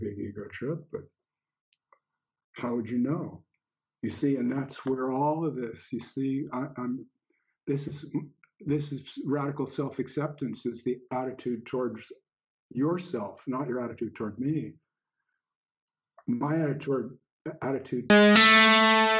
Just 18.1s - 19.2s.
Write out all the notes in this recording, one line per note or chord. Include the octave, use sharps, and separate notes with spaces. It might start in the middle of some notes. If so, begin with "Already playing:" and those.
Already playing: G#3
A3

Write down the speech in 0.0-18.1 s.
big ego trip, but how would you know? You see, and that's where all of this. You see, I, am This is this is radical self-acceptance. Is the attitude towards yourself, not your attitude toward me. My attitude attitude